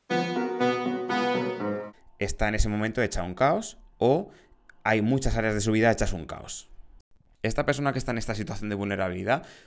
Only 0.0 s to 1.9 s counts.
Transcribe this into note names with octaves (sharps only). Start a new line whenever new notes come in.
F3 B3
B3 F#4 A#4
B2 B3
F#3 B3 F#4
C#2 B3
B2 F#3 A#3
G#2